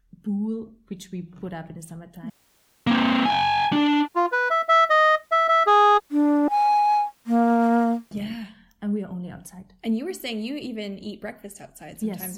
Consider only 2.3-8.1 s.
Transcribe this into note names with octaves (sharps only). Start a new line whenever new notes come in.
A#3 C4
G5 G#5
D4
F4
B4
E5
E5
D#5
E5
E5
G#4
D4
G#5
A#3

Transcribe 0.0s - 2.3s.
pool which we put up in the summertime.